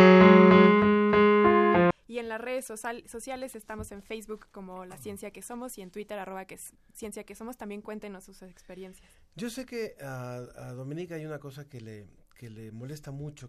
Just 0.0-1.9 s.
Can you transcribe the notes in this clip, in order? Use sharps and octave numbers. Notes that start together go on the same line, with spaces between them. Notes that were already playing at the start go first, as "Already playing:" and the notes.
Already playing: F#3 G#4
G#3
G#3
G#3
G#3
F4
F3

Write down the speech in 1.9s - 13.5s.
y en las redes sociales estamos en Facebook como La Ciencia que Somos y en Twitter arroba que Ciencia que Somos. También cuéntenos sus experiencias. Yo sé que a, a Dominica hay una cosa que le, que le molesta mucho,